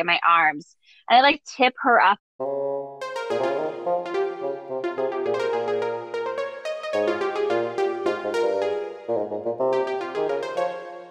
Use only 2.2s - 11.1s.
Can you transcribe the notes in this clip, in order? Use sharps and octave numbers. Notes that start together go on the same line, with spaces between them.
C3
C#3
C5
A#4
A#2 G#4
C3
F4
C#3
D#3
F3
F4
G4
C#3
C3
F4
C3 G#4
G4
A#2 G#4
C5
A#4
A#2 G#4
G#4
A#4
A#4
C5
C#5
D#5
D#5
G#2 C#5
F4
G4
G#4
A#2 F4
G4
G#2 F4
G#2
A#4
G2
G#4
A#2
G#2
G#2
A#2
C3
G4
G4
F4
D#3 G#4
C#3 A#4
C5
F3 C#5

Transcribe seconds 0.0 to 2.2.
in my arms, and I like tip her up